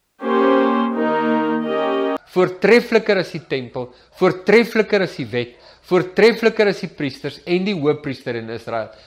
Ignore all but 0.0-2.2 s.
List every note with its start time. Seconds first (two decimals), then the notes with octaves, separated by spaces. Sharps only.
0.24 A#3 C#4 G4 C5
0.94 D#3 A#3 D#4 A#4
1.63 C#4 G4 A#4 D#5